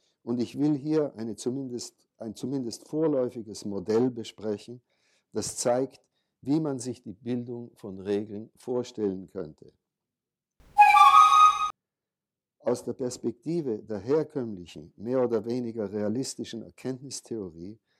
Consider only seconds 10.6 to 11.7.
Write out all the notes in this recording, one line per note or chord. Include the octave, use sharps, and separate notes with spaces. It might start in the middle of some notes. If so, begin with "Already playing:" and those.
G#5
G5
D6
C#6
D#6